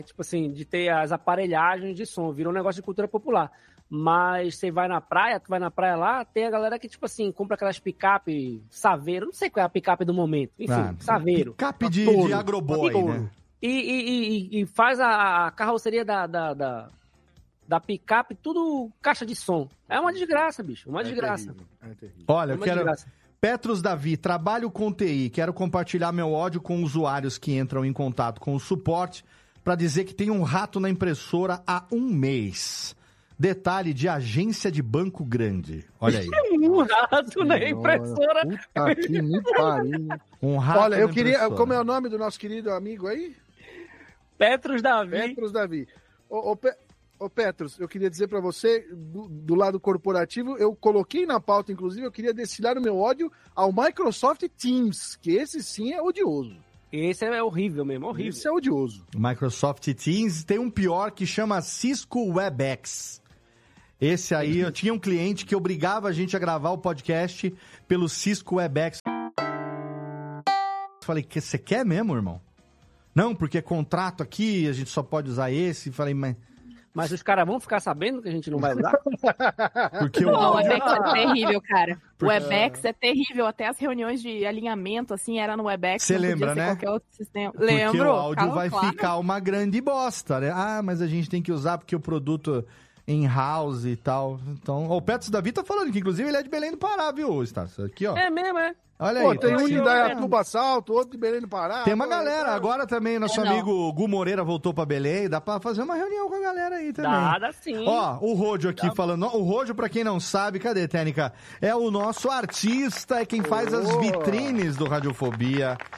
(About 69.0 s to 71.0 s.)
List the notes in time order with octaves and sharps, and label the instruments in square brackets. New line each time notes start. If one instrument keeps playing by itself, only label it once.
[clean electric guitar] A#3 E4 G5
[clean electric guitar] D3 D#4 G4 [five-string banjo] E5
[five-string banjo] G4